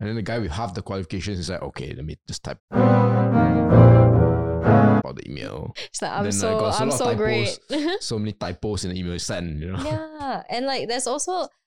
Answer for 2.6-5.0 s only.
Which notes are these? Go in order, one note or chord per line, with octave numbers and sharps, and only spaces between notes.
A#2 G3 B3 C4
F1 D#3 A#3
A#1 F2 E3 G3 C4
E2
A2 C#3 G#3 A3 B3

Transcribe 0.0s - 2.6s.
and then the guy with half the qualifications is like, okay, let me just type